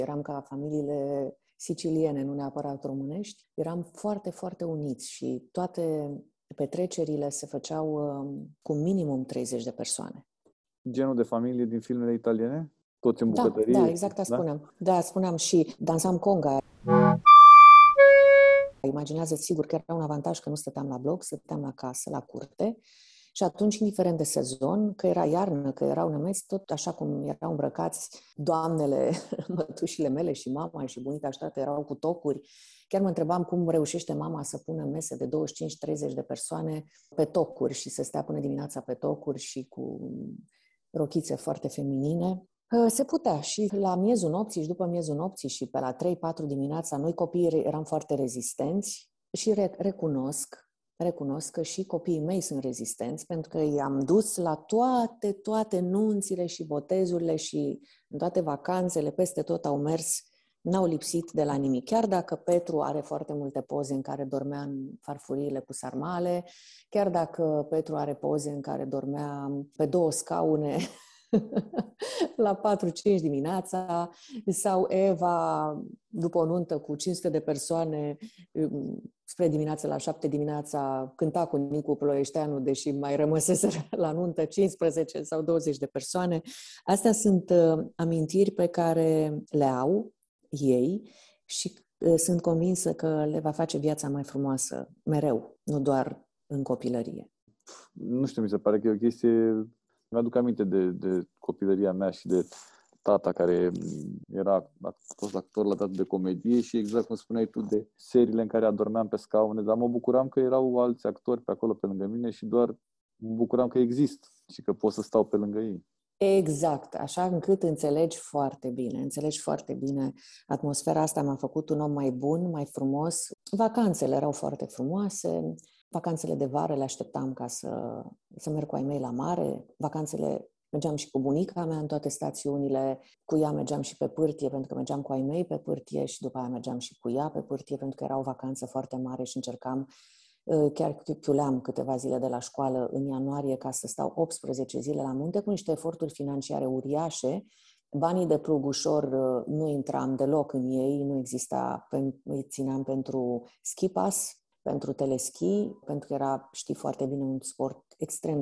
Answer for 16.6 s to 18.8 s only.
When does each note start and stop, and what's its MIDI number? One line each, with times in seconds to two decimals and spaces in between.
16.85 17.11 47
16.85 17.11 52
16.85 17.11 56
17.27 17.88 86
17.98 18.63 73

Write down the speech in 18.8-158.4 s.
Imaginează sigur că era un avantaj că nu stăteam la bloc, stăteam la casă, la curte. Și atunci, indiferent de sezon, că era iarnă, că erau nămeți, tot așa cum erau îmbrăcați doamnele, mătușile mele și mama și bunica și toate erau cu tocuri. Chiar mă întrebam cum reușește mama să pună mese de 25-30 de persoane pe tocuri și să stea până dimineața pe tocuri și cu rochițe foarte feminine. Ă, se putea și la miezul nopții și după miezul nopții și pe la 3-4 dimineața, noi copiii eram foarte rezistenți și recunosc, recunosc că și copiii mei sunt rezistenți pentru că i-am dus la toate, toate nunțile și botezurile și în toate vacanțele, peste tot au mers, n-au lipsit de la nimic. Chiar dacă Petru are foarte multe poze în care dormea în farfuriile cu sarmale, chiar dacă Petru are poze în care dormea pe două scaune la 4-5 dimineața sau Eva, după o nuntă cu 500 de persoane, um, spre dimineața la 7 dimineața, cânta cu Nicu Ploieșteanu, deși mai rămăsese la nuntă 15 sau 20 de persoane. Astea sunt uh, amintiri pe care le au ei și uh, sunt convinsă că le va face viața mai frumoasă mereu, nu doar în copilărie. Nu știu, mi se pare că e o chestie mi-aduc aminte de, de copilăria mea și de tata care era a fost actor la teatru de comedie și exact cum spuneai tu de seriile în care adormeam pe scaune, dar mă bucuram că erau alți actori pe acolo pe lângă mine și doar mă bucuram că există și că pot să stau pe lângă ei. Exact, așa încât înțelegi foarte bine, înțelegi foarte bine atmosfera asta m-a făcut un om mai bun, mai frumos. Vacanțele erau foarte frumoase, Vacanțele de vară le așteptam ca să, să merg cu ai mei la mare. Vacanțele mergeam și cu bunica mea în toate stațiunile. Cu ea mergeam și pe pârtie, pentru că mergeam cu ai mei pe pârtie și după aia mergeam și cu ea pe pârtie, pentru că era o vacanță foarte mare și încercam ă, chiar chiuleam câteva zile de la școală în ianuarie ca să stau 18 zile la munte cu niște eforturi financiare uriașe. Banii de plug ușor ă, nu intram deloc în ei, nu exista, îi țineam pentru skipas, pentru teleschi, pentru că era, știi foarte bine, un sport extrem